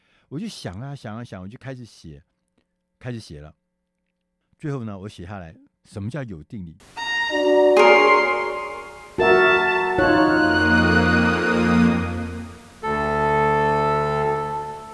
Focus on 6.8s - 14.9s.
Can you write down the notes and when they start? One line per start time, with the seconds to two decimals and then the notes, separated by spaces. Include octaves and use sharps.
6.97 A#5
7.31 D4 F#4 D5
7.77 G#4 A#4 C#5 C6
9.18 F#4 A#4 E5 A5
9.98 D#4 F4 C#5 F6 F#6
10.32 F2 A#3 D#6
12.83 D2 A4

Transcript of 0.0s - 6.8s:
我就想啊想啊想，我就开始写，开始写了。最后呢，我写下来，什么叫有定力？